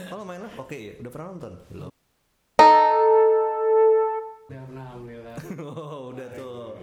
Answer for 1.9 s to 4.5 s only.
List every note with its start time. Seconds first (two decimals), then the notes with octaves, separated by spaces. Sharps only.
2.59 D#4 A4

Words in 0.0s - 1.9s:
Kalau main live oke ya. Udah pernah nonton? Belum.